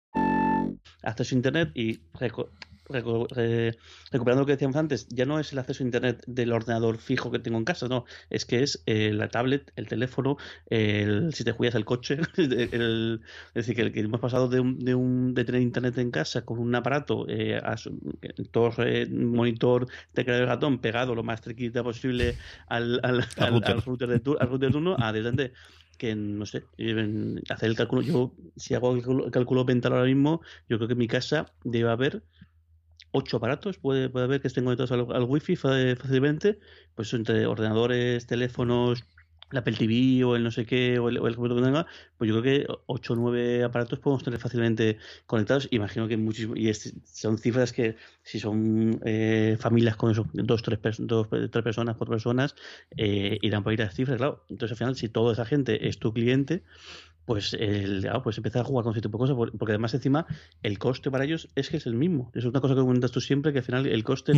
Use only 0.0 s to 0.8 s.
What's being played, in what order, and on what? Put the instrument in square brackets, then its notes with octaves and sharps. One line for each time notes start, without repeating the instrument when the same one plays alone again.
[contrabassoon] F#1 [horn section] A5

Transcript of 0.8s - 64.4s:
acceso a Internet y recuperando lo que decíamos antes, ya no es el acceso a Internet del ordenador fijo que tengo en casa, no, es que es eh, la tablet, el teléfono, el, si te juegas el coche, es decir, que, que, hemos pasado de, un, de, un, de tener Internet en casa con un aparato, eh, a torre, monitor, teclado de ratón pegado lo más cerquita posible al, al, al, router. de, al router de turno, a de que no sé, hacer el cálculo, yo si hago el cálculo mental ahora mismo, yo creo que en mi casa debe haber ocho aparatos, puede, puede haber que estén conectados al, al wifi fácilmente, pues entre ordenadores, teléfonos, la Apple TV o el no sé qué o el, o el que tenga, pues yo creo que 8 o 9 aparatos podemos tener fácilmente conectados. Imagino que muchísimo, y son cifras que si son eh, familias con eso, dos, tres, dos, personas, cuatro personas, eh, irán por ir a cifras, claro. Entonces al final, si toda esa gente es tu cliente, pues, el, ah, pues empezar a jugar con ese tipo de cosas, porque además encima el coste para ellos es que es el mismo. Es una cosa que comentas tú siempre, que al final el coste mm.